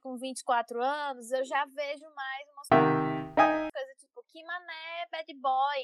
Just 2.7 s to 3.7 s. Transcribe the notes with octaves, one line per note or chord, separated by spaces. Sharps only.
C3 D#3 E5 F#5 G5
D#4 E5 G5 G#5 D#6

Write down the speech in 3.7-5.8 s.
coisas tipo, que mané, bad boy,